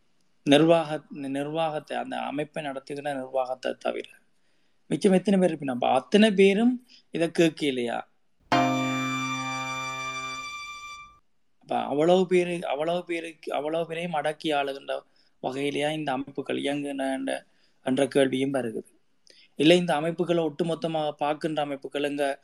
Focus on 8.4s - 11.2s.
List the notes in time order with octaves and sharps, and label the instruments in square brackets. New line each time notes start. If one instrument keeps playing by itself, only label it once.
[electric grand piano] C3 C4 [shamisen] D#4 F4 [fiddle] D6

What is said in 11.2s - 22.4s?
அப்ப அவ்வளவு பேரு அவ்வளவு பேருக்கு அவ்வளவு பேரையும் அடக்கி ஆளுகின்ற வகையிலேயா இந்த அமைப்புகள் இயங்குன என்ற கேள்வியும் வருகிறது. இல்லை இந்த அமைப்புகளை ஒட்டுமொத்தமாக பார்க்கின்ற அமைப்புகள் இங்க